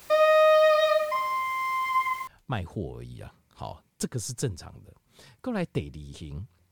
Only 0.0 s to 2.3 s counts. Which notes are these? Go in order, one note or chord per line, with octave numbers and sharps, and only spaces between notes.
D#5
C6